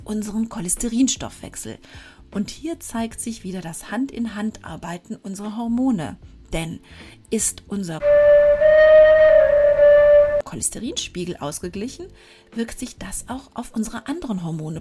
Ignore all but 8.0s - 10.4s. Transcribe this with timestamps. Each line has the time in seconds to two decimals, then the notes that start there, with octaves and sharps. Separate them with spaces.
8.02 D5
8.60 D#5
9.18 D#5
9.29 D5
9.39 C#5
9.49 D5
9.76 D5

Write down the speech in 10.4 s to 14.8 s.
Cholesterinspiegel ausgeglichen, wirkt sich das auch auf unsere anderen Hormone